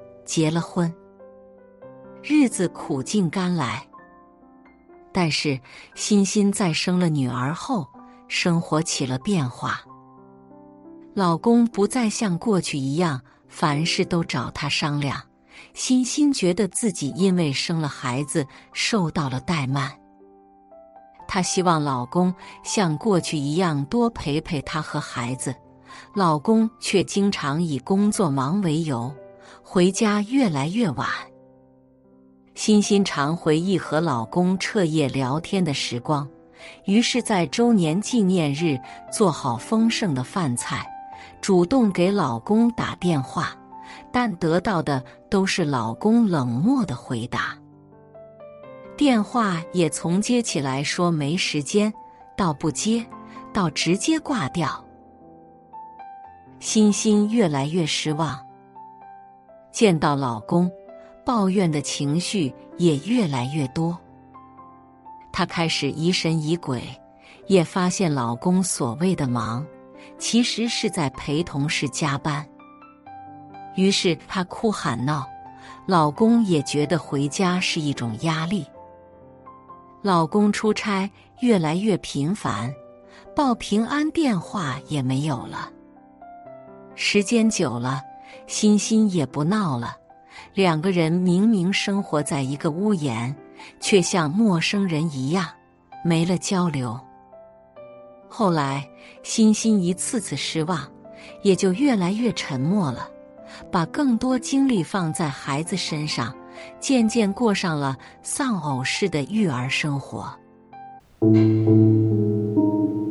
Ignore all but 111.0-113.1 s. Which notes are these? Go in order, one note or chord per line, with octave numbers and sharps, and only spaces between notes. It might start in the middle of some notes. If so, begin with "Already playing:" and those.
A2
A2
G#3
D#4